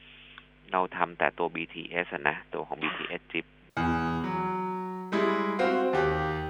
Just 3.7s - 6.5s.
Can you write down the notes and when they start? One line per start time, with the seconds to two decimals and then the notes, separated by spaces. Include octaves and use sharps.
3.77 E2
4.24 F#3
5.12 G3 G#3 E4
5.59 C4 F#4 F5
5.93 D#2 G4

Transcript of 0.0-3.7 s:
เราทำแต่ตัว BTS อะนะ ตัวของค่ะ BTS จิป